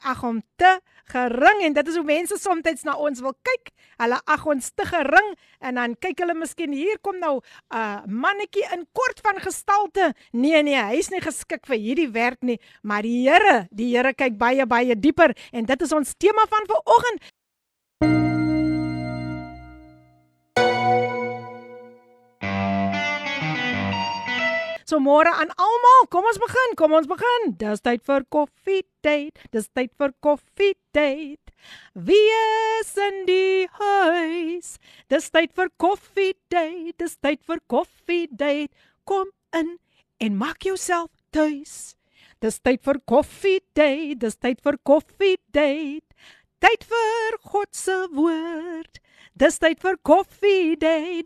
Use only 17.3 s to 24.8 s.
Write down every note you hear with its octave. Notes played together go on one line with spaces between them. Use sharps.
B1 D#4 F5 C7
A#2 B4 F#5 C#7
G2
D4
C#4
D#3
B3
G2
A#5
B3
E5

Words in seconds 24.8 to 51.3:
So môre aan almal, kom ons begin, kom ons begin. Dis tyd vir koffie date. Dis tyd vir koffie date. Wie is in die huis? Dis tyd vir koffie date. Dis tyd vir koffie date date. Kom in en maak jouself tuis. Dis tyd vir koffie date. Dis tyd vir koffie date. Tyd vir God se woord. Dis tyd vir koffie date.